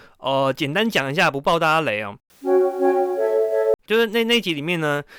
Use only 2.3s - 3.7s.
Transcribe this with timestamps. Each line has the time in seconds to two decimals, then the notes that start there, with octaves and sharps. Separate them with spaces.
2.43 C#4 F#4 C#5 G5
2.78 C#4 F#4 C#5 G5
3.14 A4 C#5 E5
3.49 A4 C#5 E5